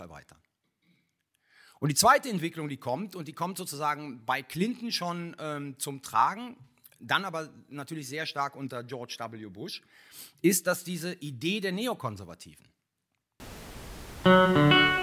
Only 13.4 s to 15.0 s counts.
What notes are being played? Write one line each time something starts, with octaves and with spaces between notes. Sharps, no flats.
F#3
D3
F#4